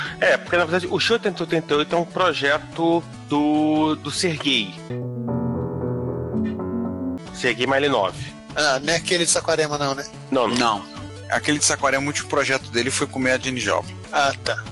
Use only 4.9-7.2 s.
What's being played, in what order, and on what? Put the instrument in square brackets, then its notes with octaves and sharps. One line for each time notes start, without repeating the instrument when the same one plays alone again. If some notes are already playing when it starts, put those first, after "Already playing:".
Already playing: [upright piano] B2
B2
[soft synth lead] A#3
[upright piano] F1
E2
B2
E2
[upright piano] F#2 [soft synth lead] A3
[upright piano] F#2
[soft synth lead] A#3
[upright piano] F#2
[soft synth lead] C4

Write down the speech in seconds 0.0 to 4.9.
É, porque na verdade o X-8088 é um projeto do, do Sergei,